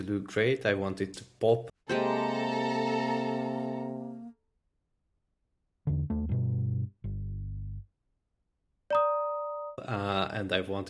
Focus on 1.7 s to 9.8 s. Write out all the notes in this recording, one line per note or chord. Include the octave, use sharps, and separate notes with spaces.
C3 G#3 A#3 G4 A4 C5 A#5
E2 D3
D#2 A3
G2 B2
G1
D5 A#5 D#6